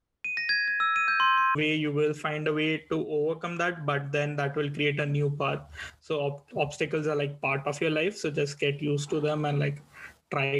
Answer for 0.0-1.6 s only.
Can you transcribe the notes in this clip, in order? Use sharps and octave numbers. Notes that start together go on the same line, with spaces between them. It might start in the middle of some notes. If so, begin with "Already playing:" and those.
D#7
A#6
G#6
G#6
E6
D#7
G6
C6
C6